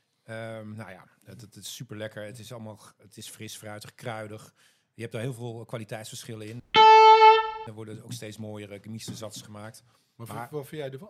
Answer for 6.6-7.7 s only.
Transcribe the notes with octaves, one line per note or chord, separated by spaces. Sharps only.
A4